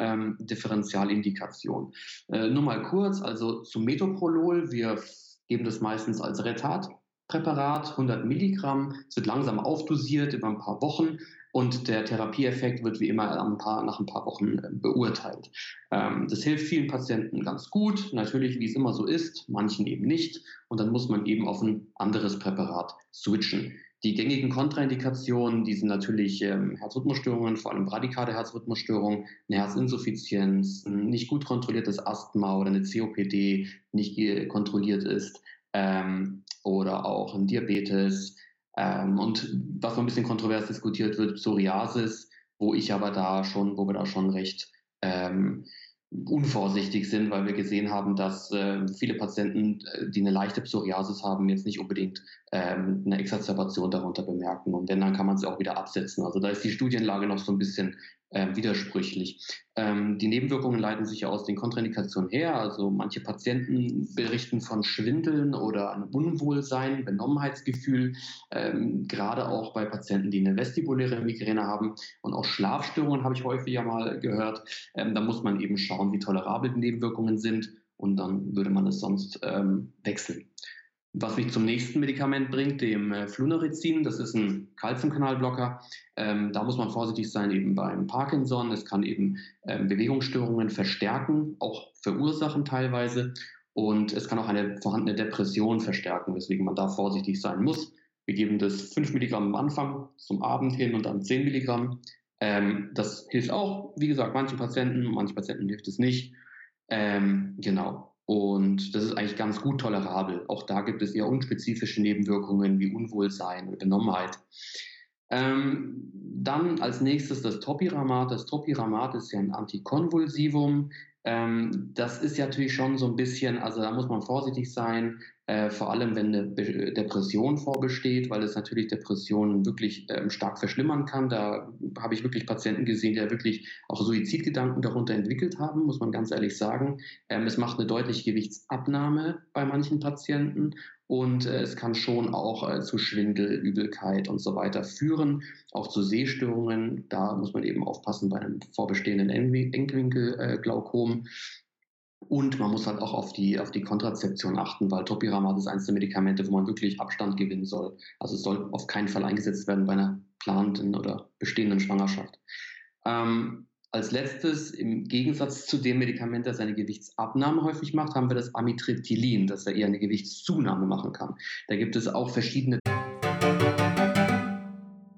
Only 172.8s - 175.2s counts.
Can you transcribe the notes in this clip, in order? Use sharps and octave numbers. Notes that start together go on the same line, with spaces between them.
C3
D3 F3
D3 F3
B2 D3
D3 F3
G3 B3
E3 G3
B3